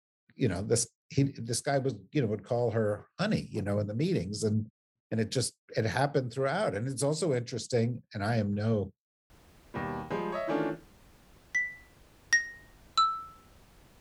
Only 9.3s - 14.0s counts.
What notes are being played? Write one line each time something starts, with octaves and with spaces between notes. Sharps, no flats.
D#2 B2 G3
F3 G3 G#3
C#5 D#5 E5
D#3 E3 A3 C#4 D4 F4
B6
A#6
E6